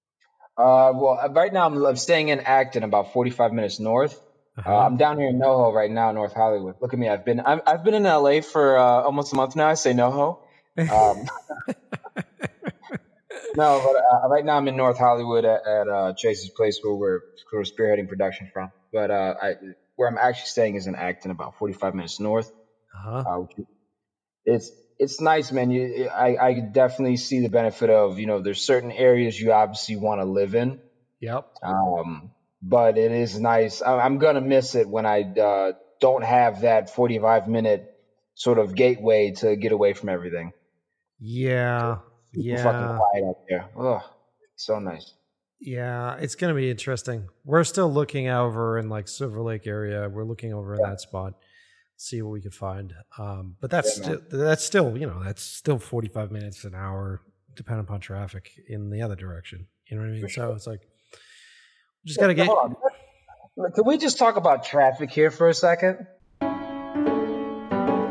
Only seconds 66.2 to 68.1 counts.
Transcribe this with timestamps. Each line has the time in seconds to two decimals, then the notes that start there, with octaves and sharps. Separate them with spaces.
66.41 C#4 E4
66.95 D4
67.06 A3 C#4
67.71 G3 B3
67.87 A3 C#4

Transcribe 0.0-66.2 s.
Uh, well, uh, right now I'm, I'm staying in Acton, about 45 minutes north. Uh-huh. Uh, I'm down here in NoHo right now, North Hollywood. Look at me. I've been i have been in LA for uh, almost a month now. I say NoHo. Um, no, but uh, right now I'm in North Hollywood at, at uh, Chase's place where we're, we're spearheading production from. But uh, I, where I'm actually staying is in Acton, about 45 minutes north. Uh-huh. it's it's nice, man. You, I, I definitely see the benefit of, you know, there's certain areas you obviously want to live in. Yep. Um, but it is nice. I, am gonna miss it when I uh, don't have that 45 minute sort of gateway to get away from everything. Yeah. yeah. Fucking quiet out there. Oh, so nice. Yeah, it's gonna be interesting. We're still looking over in like Silver Lake area. We're looking over in that spot see what we could find. Um, but that's yeah, sti- that's still you know that's still forty five minutes an hour, depending upon traffic in the other direction. You know what I mean? so it's like we just got to get. Can we just talk about traffic here for a second?